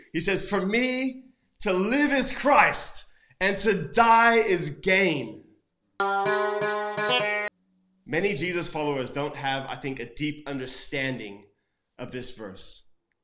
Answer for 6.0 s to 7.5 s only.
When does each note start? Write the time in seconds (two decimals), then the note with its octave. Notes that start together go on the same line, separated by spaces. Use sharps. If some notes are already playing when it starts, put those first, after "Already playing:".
Already playing: G3
6.26 G#3
6.61 G#3
6.97 G#3
7.09 B3
7.20 G#3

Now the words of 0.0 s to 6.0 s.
He says, For me to live is Christ and to die is gain.